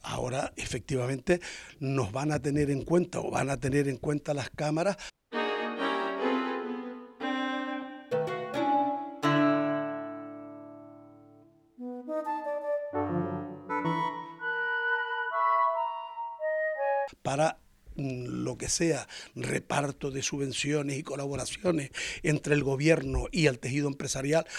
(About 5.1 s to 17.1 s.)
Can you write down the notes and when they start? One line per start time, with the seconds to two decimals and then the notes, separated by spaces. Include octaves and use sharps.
5.33 A#3 D4 D#4 F#4 G#4
5.78 G3 C#4 E4 A#4 G5 A#5
6.18 C4 F4 G#4 A4 B4
6.62 B3
7.21 C4 D4 G5
8.11 D#3 A3 B4
8.27 F#4 F5
8.54 C#4 D4 E4
9.23 A2 D3 D4 E4
11.78 B3
12.07 D#4
12.25 A5
12.45 D5
12.62 D5
12.93 G2 D4 F#4 A4
13.09 D3 F3
13.24 F#3
13.69 D4 A4 B4
13.85 E3 A#5 B5 C#6
14.40 A#4 A5 B5 F#6
15.32 E5 B5 C#6 E6
15.74 A#5
16.40 D#5
16.77 C#5 G#5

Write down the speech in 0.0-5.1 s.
ahora efectivamente nos van a tener en cuenta o van a tener en cuenta las cámaras